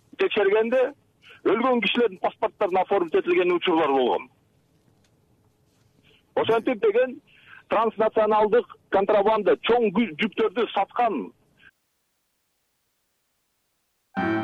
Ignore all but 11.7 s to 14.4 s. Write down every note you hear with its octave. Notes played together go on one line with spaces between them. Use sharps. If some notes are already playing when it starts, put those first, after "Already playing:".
F#2 A2 G5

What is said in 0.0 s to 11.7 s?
текшергенде өлгөн кишилердин паспортторуна оформить этилген учурлар болгон. Ошентип деген транснационалдык контрабанда чоң жүктөрдү саткан